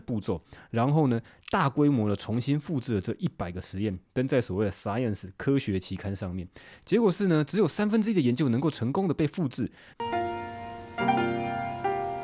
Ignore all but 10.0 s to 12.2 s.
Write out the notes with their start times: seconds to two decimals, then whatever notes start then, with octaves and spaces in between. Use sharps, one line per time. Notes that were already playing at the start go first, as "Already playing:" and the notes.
Already playing: A#2 A#4 A#5
10.12 F4 F5
10.98 C3 G3 A#3 F5
11.08 G5
11.17 F4 F5
11.84 G4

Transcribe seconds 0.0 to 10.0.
步骤，然后呢，大规模的重新复制了这一百个实验，登在所谓的 Science 科学期刊上面。结果是呢，只有三分之一的研究能够成功的被复制。